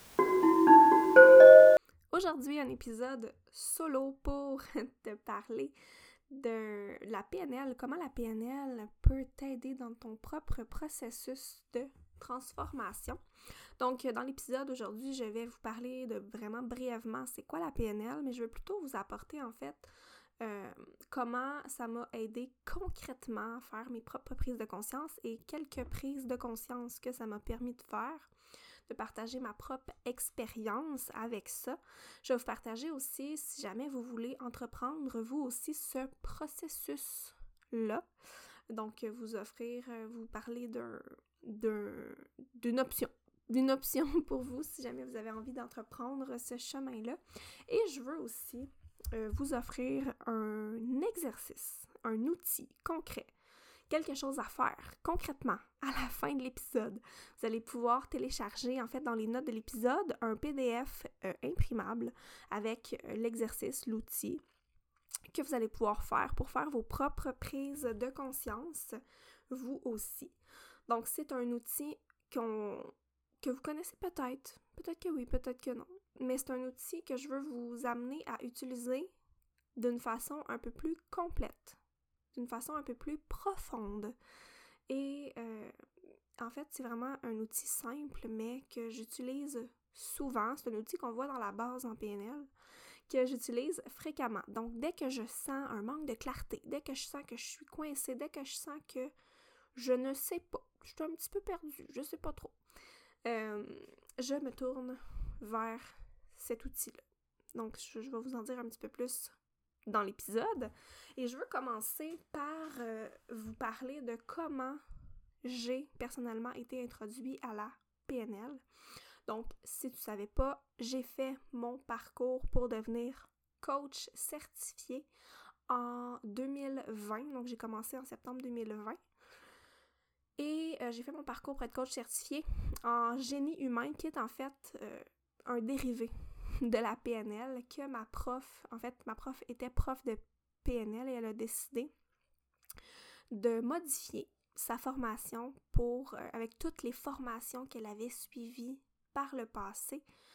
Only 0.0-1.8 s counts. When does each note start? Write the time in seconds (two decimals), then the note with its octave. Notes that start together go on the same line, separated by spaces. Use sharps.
0.19 F#4
0.43 E4
0.67 D#4
0.92 F#4
1.16 C5
1.40 D#5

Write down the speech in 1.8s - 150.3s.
Aujourd'hui, un épisode solo pour te parler de la PNL, comment la PNL peut t'aider dans ton propre processus de transformation. Donc, dans l'épisode aujourd'hui, je vais vous parler de vraiment brièvement c'est quoi la PNL, mais je veux plutôt vous apporter en fait euh, comment ça m'a aidé concrètement à faire mes propres prises de conscience et quelques prises de conscience que ça m'a permis de faire, de partager ma propre expérience avec ça. Je vais vous partager aussi, si jamais vous voulez entreprendre vous aussi ce processus là. Donc, vous offrir, euh, vous parler d'une option d'une option pour vous si jamais vous avez envie d'entreprendre ce chemin-là. Et je veux aussi euh, vous offrir un exercice, un outil concret, quelque chose à faire concrètement à la fin de l'épisode. Vous allez pouvoir télécharger en fait dans les notes de l'épisode un PDF euh, imprimable avec euh, l'exercice, l'outil que vous allez pouvoir faire pour faire vos propres prises de conscience, vous aussi. Donc c'est un outil que vous connaissez peut-être, peut-être que oui, peut-être que non mais c'est un outil que je veux vous amener à utiliser d'une façon un peu plus complète, d'une façon un peu plus profonde. Et euh, en fait, c'est vraiment un outil simple, mais que j'utilise souvent. C'est un outil qu'on voit dans la base en PNL, que j'utilise fréquemment. Donc, dès que je sens un manque de clarté, dès que je sens que je suis coincée, dès que je sens que je ne sais pas, je suis un petit peu perdue, je sais pas trop, euh, je me tourne vers cet outil-là. Donc, je, vais vous en dire un petit peu plus dans l'épisode. Et je veux commencer par euh, vous parler de comment j'ai personnellement été introduit à la PNL. Donc, si tu ne savais pas, j'ai fait mon parcours pour devenir coach certifié en 2020. Donc, j'ai commencé en septembre 2020. Et euh, j'ai fait mon parcours pour être coach certifié en génie humain, qui est en fait euh, un dérivé de la PNL que ma prof, en fait, ma prof était prof de PNL et elle a décidé de modifier sa formation pour, euh, avec toutes les formations qu'elle avait suivies par le passé,